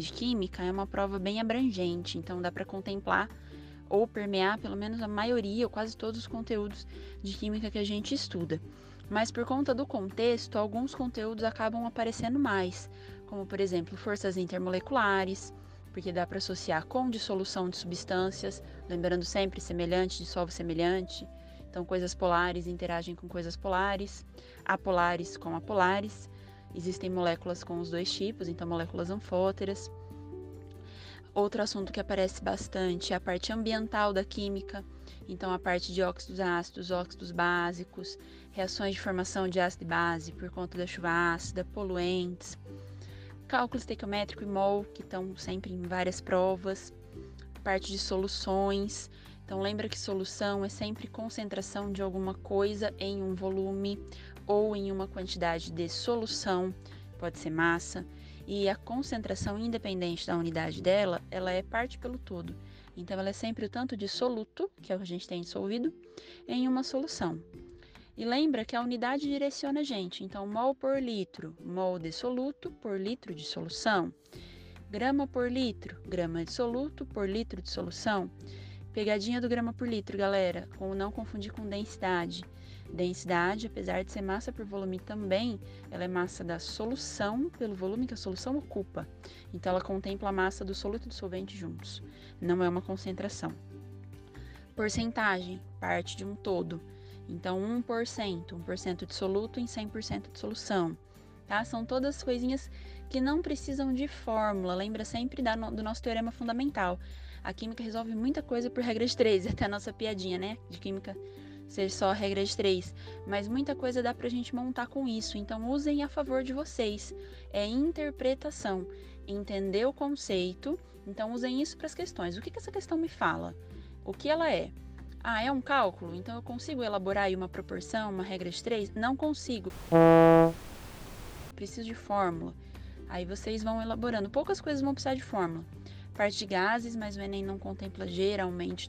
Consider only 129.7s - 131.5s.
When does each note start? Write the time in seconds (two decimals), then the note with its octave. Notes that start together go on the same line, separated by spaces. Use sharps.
129.93 E3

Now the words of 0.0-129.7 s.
de Química, é uma prova bem abrangente, então dá para contemplar ou permear pelo menos a maioria ou quase todos os conteúdos de Química que a gente estuda. Mas por conta do contexto, alguns conteúdos acabam aparecendo mais, como por exemplo forças intermoleculares, porque dá para associar com dissolução de substâncias, lembrando sempre semelhante dissolve semelhante, então, coisas polares interagem com coisas polares, apolares com apolares. Existem moléculas com os dois tipos, então moléculas anfóteras. Outro assunto que aparece bastante é a parte ambiental da química, então a parte de óxidos ácidos, óxidos básicos, reações de formação de ácido e base por conta da chuva ácida, poluentes, cálculo estequiométrico e mol, que estão sempre em várias provas, parte de soluções. Então lembra que solução é sempre concentração de alguma coisa em um volume ou em uma quantidade de solução, pode ser massa, e a concentração independente da unidade dela, ela é parte pelo todo. Então ela é sempre o tanto de soluto, que a gente tem dissolvido, em uma solução. E lembra que a unidade direciona a gente. Então, mol por litro, mol de soluto por litro de solução. Grama por litro, grama de soluto por litro de solução. Pegadinha do grama por litro, galera, com não confundir com densidade. Densidade, apesar de ser massa por volume também, ela é massa da solução pelo volume que a solução ocupa. Então ela contempla a massa do soluto e do solvente juntos. Não é uma concentração. Porcentagem, parte de um todo. Então, 1%, 1% de soluto em 100% de solução. Tá? São todas coisinhas que não precisam de fórmula. Lembra sempre da, do nosso teorema fundamental. A química resolve muita coisa por regra de três, até a nossa piadinha, né? De química ser só regra de três. Mas muita coisa dá pra gente montar com isso. Então usem a favor de vocês. É interpretação. Entender o conceito. Então usem isso para as questões. O que, que essa questão me fala? O que ela é? Ah, é um cálculo? Então eu consigo elaborar aí uma proporção, uma regra de três? Não consigo,